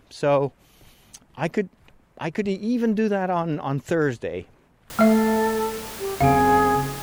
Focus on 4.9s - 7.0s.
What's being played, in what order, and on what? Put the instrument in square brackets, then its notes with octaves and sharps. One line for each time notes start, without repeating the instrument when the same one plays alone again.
[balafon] A3 E5 [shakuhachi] A4
[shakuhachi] G4
[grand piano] F#1 C4 D7 [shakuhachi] G#4 [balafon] F5